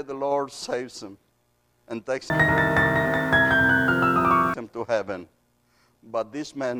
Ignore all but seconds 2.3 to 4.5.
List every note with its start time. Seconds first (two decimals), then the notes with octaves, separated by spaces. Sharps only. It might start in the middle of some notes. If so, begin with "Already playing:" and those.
Already playing: C2 D#3 A6
2.40 A#6
2.48 C2
2.58 A6
2.77 C2 A6
2.96 A#6
3.04 C3
3.14 A6
3.32 C2 G#6
3.51 G6
3.61 C2
3.69 F#6
3.88 F3 F6
4.02 E6
4.16 C2 D#6
4.25 D6
4.31 C#6